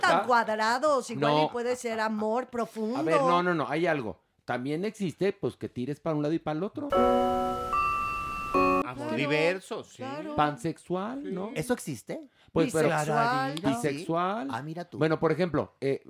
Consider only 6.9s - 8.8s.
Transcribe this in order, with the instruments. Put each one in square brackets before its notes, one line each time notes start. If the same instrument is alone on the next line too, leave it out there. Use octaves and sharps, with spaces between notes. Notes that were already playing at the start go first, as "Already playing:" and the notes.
[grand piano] B3 F#4 C#5 [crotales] E6
[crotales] D6
[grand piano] F#3 C#4 F#4 C#5 [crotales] C#6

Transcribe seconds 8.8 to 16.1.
Amor diverso, sí. Pansexual, ¿no? ¿Eso existe? Pues, pero- Bisexual, ¿no? Bisexual. Ah, mira tú. Bueno, por ejemplo, eh,